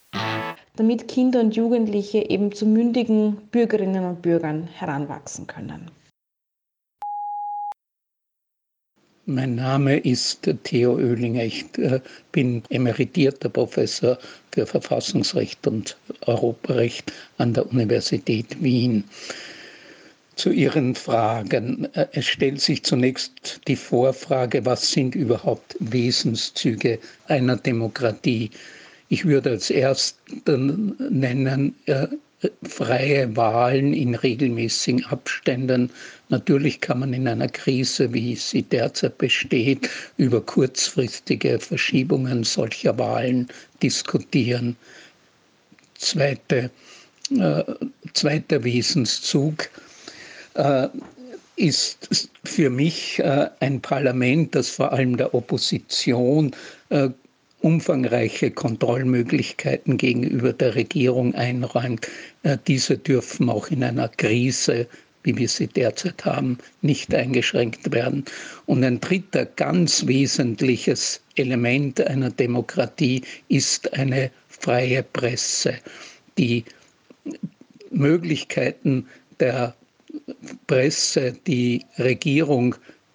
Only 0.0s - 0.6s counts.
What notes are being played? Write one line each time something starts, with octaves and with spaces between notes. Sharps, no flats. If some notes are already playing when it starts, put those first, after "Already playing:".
G2
A2 E3 B3 E4 A4 C#5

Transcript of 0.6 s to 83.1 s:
damit Kinder und Jugendliche eben zu mündigen Bürgerinnen und Bürgern heranwachsen können. Mein Name ist Theo Oehlinger. Ich äh, bin emeritierter Professor für Verfassungsrecht und Europarecht an der Universität Wien. Zu Ihren Fragen. Äh, es stellt sich zunächst die Vorfrage, was sind überhaupt Wesenszüge einer Demokratie? Ich würde als ersten nennen äh, freie Wahlen in regelmäßigen Abständen. Natürlich kann man in einer Krise, wie sie derzeit besteht, über kurzfristige Verschiebungen solcher Wahlen diskutieren. Zweite, äh, zweiter Wesenszug äh, ist für mich äh, ein Parlament, das vor allem der Opposition äh, umfangreiche Kontrollmöglichkeiten gegenüber der Regierung einräumt. Äh, diese dürfen auch in einer Krise wie wir sie derzeit haben, nicht eingeschränkt werden. Und ein dritter ganz wesentliches Element einer Demokratie ist eine freie Presse. Die Möglichkeiten der Presse, die Regierung